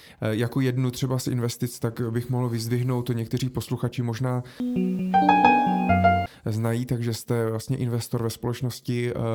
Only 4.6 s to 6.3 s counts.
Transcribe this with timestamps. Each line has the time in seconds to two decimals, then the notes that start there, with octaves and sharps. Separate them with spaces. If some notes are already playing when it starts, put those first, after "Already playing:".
Already playing: B3
4.76 F#3
4.99 F#3
5.14 G5
5.22 D4
5.29 G#5
5.44 B3 G#5
5.67 F#3
5.89 F#2 F5
6.04 F5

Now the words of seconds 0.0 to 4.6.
Eh, jako jednu třeba z investic, tak bych mohl vyzdvihnout, to někteří posluchači možná